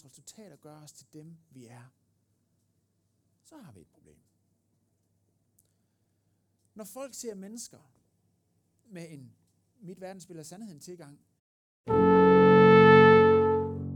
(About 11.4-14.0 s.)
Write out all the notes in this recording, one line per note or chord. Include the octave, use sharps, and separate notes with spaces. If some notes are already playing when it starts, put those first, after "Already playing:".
F#1 A4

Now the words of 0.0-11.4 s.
resultater gøre os til dem, vi er, så har vi et problem. Når folk ser mennesker med en mit verdensbillede af sandheden tilgang,